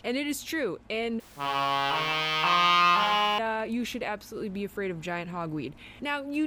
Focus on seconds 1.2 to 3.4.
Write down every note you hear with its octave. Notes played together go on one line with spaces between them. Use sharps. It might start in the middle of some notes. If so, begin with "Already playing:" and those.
C#3
D#3
F3
G#3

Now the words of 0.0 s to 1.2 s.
And it is true. And